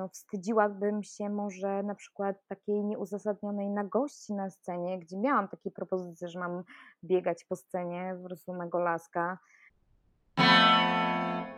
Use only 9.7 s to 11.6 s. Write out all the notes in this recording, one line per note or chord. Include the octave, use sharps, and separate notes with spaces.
F2 A3 B3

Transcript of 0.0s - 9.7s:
no wstydziłabym się może na przykład takiej nieuzasadnionej nagości na scenie, gdzie miałam takie propozycje, że mam biegać po scenie po prostu na golaska